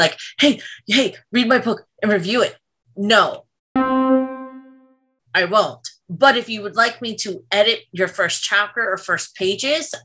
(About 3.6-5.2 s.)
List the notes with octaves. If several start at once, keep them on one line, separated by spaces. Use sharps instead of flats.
C4